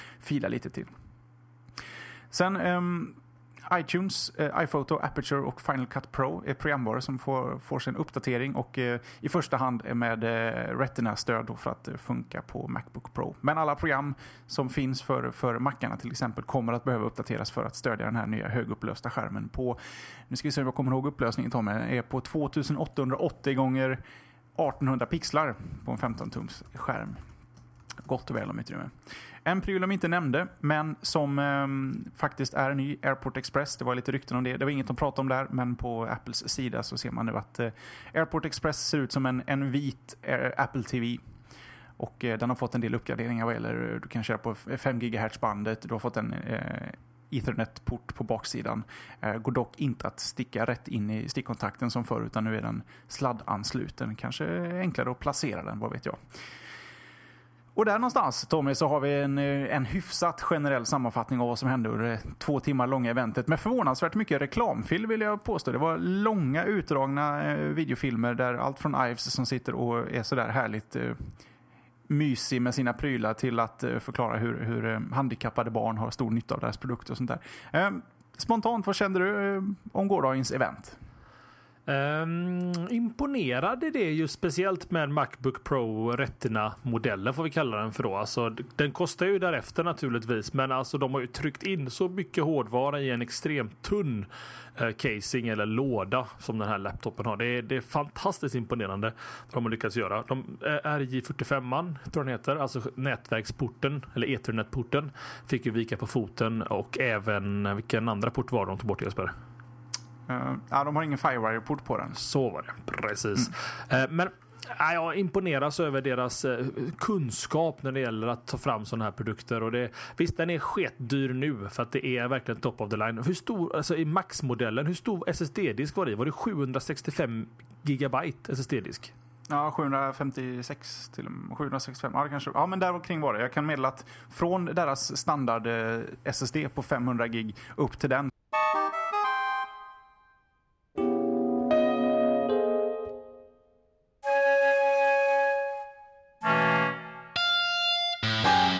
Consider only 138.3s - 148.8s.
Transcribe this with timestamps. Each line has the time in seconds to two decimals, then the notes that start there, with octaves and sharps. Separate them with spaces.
138.53 D#5 A5 C#6
138.74 D#4 G4
138.93 E5
139.12 G#4 D#6
139.24 G5 C6
140.98 C#3 B3 E4 G4
141.71 F4 D#5
142.49 G#4 A4 C5 F5
144.25 C#5 G#5
146.43 B2 E3 A3 A#3 C#4 A5
147.36 F5
148.23 A2
148.44 F#2 G4 G#4 G5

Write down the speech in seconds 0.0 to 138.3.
fila lite till. Sen um, iTunes, eh, iPhoto, Aperture och Final Cut Pro är programvaror som får, får sin uppdatering och eh, i första hand med eh, Retina-stöd för att eh, funka på Macbook Pro. Men alla program som finns för, för Macarna till exempel kommer att behöva uppdateras för att stödja den här nya högupplösta skärmen på, nu ska vi se om jag kommer ihåg upplösningen Tommy, är på 2880 gånger 1800 pixlar på en 15-tums skärm. Gott och väl om utrymme. En pryl de inte nämnde, men som eh, faktiskt är ny, Airport Express. Det var lite rykten om det. Det var inget de pratade om där, men på Apples sida så ser man nu att eh, Airport Express ser ut som en, en vit Air, Apple TV. Och eh, den har fått en del uppgraderingar vad gäller, eh, du kan köra på 5 GHz-bandet, du har fått en eh, Ethernet-port på baksidan. Eh, går dock inte att sticka rätt in i stickkontakten som förr, utan nu är den sladdansluten. Kanske enklare att placera den, vad vet jag. Och där någonstans, Tommy, så har vi en, eh, en hyfsat generell sammanfattning av vad som hände under det två timmar långa eventet. Med förvånansvärt mycket reklamfilm vill jag påstå. Det var långa utdragna eh, videofilmer där allt från Ives som sitter och är sådär härligt eh, mysig med sina prylar till att eh, förklara hur, hur eh, handikappade barn har stor nytta av deras produkter och sånt där. Eh, spontant, vad kände du om gårdagens event? Um, imponerade det ju speciellt med Macbook Pro Retina-modellen får vi kalla den för då. Alltså, den kostar ju därefter naturligtvis men alltså de har ju tryckt in så mycket hårdvara i en extremt tunn uh, casing eller låda som den här laptopen har. Det är, det är fantastiskt imponerande vad de har lyckats göra. De, eh, uh, RJ45 tror jag den heter, alltså nätverksporten eller Ethernet-porten fick ju vika på foten och även eh, vilken andra port var de tog bort Jesper? Uh, ja, de har ingen Firewire-port på den. Så var det, precis. Mm. Uh, men uh, jag imponeras över deras uh, kunskap när det gäller att ta fram sådana här produkter. Och det, visst, den är sketdyr nu för att det är verkligen top of the line. Hur stor, alltså i Max-modellen, hur stor SSD-disk var det Var det 765 gigabyte SSD-disk? Ja, 756 till 765. Ja, kanske. Ja, men där kring var det. Jag kan meddela att från deras standard eh, SSD på 500 gig upp till den